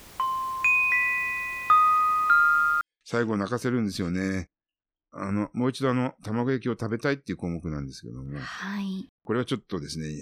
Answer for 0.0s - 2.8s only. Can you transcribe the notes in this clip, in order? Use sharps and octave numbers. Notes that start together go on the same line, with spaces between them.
C6
D#7
B6
D#6
F6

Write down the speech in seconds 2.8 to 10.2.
最後泣かせるんですよね。あの、もう一度あの、卵焼きを食べたいっていう項目なんですけども。はい。これはちょっとですね、